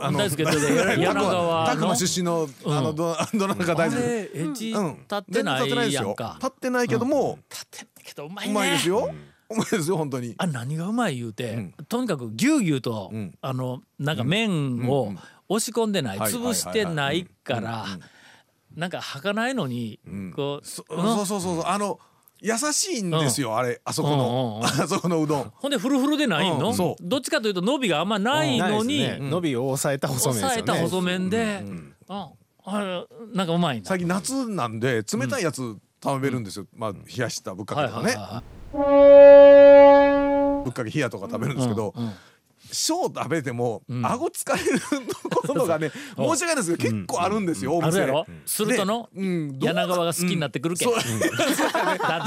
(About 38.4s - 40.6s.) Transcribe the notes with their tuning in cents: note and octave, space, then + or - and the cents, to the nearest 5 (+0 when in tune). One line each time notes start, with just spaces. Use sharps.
C#4 +30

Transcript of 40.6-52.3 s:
ぶっかけ冷やとか食べるんですけど、うんうん小食べても、顎疲れることがね 申し訳ないですけど、結構あるんですよ、お店。あるやろ？するとの？でうん。柳川が好きになってくるけう。だんだん。